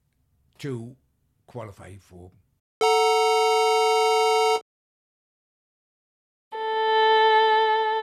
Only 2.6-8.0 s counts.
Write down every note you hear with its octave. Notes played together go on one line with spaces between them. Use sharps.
A4 F#5 A#5
A4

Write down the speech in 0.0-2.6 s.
to qualify for